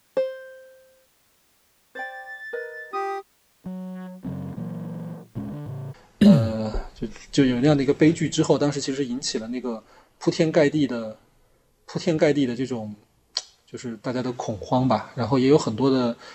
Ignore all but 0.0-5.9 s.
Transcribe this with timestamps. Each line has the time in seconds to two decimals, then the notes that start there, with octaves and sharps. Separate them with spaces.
0.17 C5
1.95 C5 D5 G5 A6
2.53 A#4 B4 D#5
2.93 F4 G4 D#6
3.66 F#3
4.25 F#2 C#3 F#3 C4
4.57 A#2 E3 F#3 A#3
5.35 E1 A#2 G#3 C#4
5.51 D3 D4
5.66 A2 C#3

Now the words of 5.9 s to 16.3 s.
呃，就就有那样的一个悲剧之后，当时其实引起了那个铺天盖地的、铺天盖地的这种，就是大家的恐慌吧。然后也有很多的